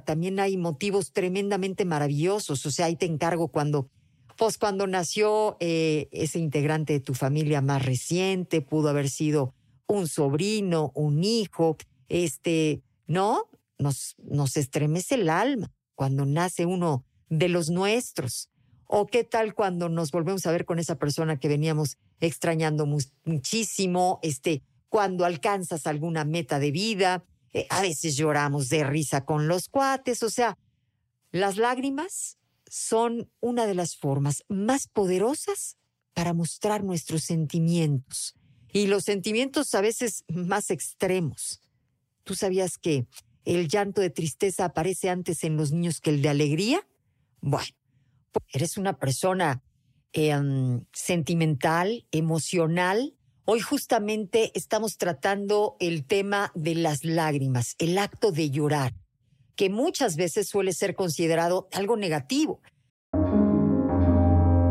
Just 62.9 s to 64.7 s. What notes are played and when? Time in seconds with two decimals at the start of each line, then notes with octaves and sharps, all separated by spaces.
63.13 F#2 D#4
63.32 G#3
63.50 D#3
63.70 C4
63.88 F2 D#4
64.07 F2 G#3
64.26 D#3
64.44 C4